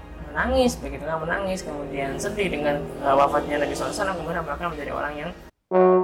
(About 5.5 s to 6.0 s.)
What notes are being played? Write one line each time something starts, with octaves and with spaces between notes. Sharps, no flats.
F#3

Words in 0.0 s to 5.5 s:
menangis begitu kan menangis kemudian sedih dengan uh, wafatnya Nabi SAW kemudian bahkan menjadi orang yang